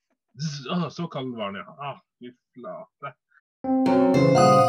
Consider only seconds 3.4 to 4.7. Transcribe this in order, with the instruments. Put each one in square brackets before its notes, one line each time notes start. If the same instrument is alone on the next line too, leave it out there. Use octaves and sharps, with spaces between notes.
[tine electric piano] C4
[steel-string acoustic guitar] F#2 [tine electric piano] F#3 C4
[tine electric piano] C#3 E3 [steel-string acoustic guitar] C5
[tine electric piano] A#2 C#3 G3 [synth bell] F5 F#5 D#6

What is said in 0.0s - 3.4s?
Zzz, så kald var den, ja. Ah, fy flate.